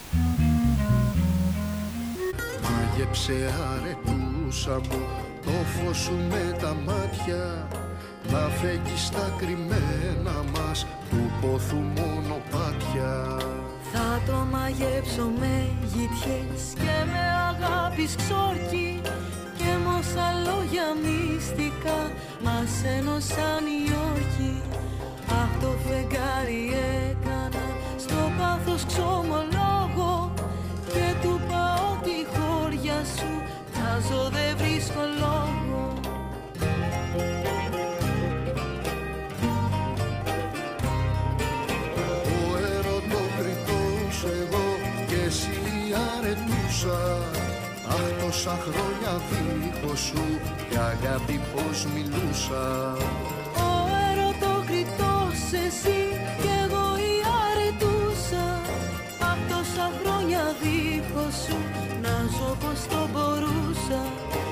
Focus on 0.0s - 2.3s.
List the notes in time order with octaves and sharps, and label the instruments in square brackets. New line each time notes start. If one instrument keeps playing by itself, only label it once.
[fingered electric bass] E2 [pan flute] B3
[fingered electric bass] D#2 D#3 [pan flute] A#3
[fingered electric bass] C#2 C#3
[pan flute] G#3
[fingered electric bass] B1 B2
[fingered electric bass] E2 [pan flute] F#3
[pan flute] G#3
A#3
F#4